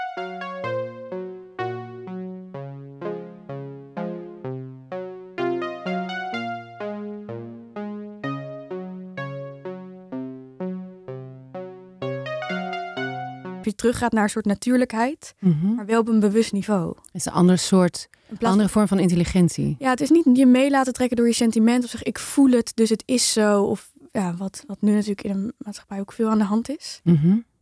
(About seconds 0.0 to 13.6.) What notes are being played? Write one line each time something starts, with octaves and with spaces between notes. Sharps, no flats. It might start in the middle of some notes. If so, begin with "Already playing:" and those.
Already playing: F5 F#5
F#3 F5
C#5
A#2 C5
F#3
A#2 F#4
F#3
C#3
F3 G#3
C#3
F3 G#3
C3
F#3
C3 F4
D#5
F#3 F5
F#5
A#2 F5
G#3
A#2
G#3
C#3 D#5
F#3
C#3 C#5
F#3
C3
F#3
C3
F#3
C3 C#5
D#5
F#5
F#3 F5
F5
C3 F#5
F#3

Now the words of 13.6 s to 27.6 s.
je teruggaat naar een soort natuurlijkheid, Mhm. maar wel op een bewust niveau. Het is een ander soort, plaats andere vorm van intelligentie. Ja, het is niet je mee laten trekken door je sentiment of zeg ik voel het, dus het is zo. Of ja, wat, wat nu natuurlijk in de maatschappij ook veel aan de hand is. Mhm.